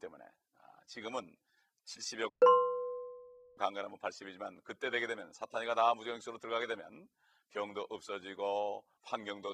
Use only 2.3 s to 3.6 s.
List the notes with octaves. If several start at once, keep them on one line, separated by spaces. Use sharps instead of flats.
B4 C6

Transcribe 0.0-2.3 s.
때문에 아, 지금은 70여